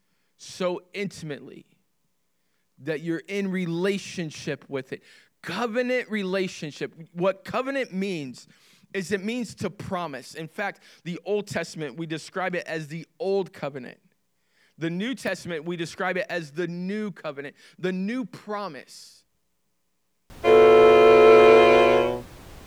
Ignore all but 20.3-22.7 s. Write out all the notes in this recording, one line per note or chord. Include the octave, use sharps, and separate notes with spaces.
B2 F4 A4 C#5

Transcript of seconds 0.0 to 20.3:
so intimately that you're in relationship with it. Covenant relationship. What covenant means is it means to promise. In fact, the Old Testament, we describe it as the Old Covenant. The New Testament, we describe it as the New Covenant, the new promise.